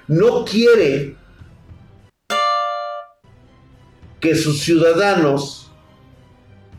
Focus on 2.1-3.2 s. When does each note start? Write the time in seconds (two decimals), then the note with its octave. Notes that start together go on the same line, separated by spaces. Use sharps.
2.30 D5 F5